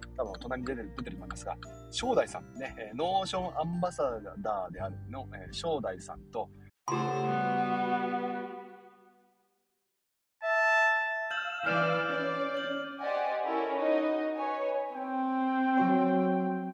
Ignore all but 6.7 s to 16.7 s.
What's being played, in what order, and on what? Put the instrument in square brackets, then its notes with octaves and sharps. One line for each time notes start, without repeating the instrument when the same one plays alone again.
[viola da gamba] C#3 A3 C5 [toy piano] G4 C6 [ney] F#5
[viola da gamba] G3 [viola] B3 F#4
[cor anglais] E5 [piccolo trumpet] A5
[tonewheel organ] F5 E6 [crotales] G6 F#7
[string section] E3 D5 [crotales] F6 C7 D#7
[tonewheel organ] C#4 [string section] D5
[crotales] G6 F#7
[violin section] G4 C5 D5 D#5 F#5 G#5
C#4 E4 A4 A#4 C#5
D#4 F#4 D#5
B4 C#5 G#5
[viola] C4 [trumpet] G5
[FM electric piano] F#3 F#4 C#5